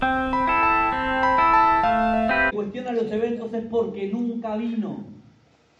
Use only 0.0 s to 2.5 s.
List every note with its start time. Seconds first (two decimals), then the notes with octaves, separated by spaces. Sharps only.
0.02 C4 G5
0.33 B5
0.47 E4 A4
0.63 A5
0.93 C4
1.23 B5
1.38 E4 A4
1.53 A5
1.83 A3 F5
2.14 E5
2.29 C4 G4 B4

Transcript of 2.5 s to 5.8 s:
cuestiona los eventos es porque nunca vino.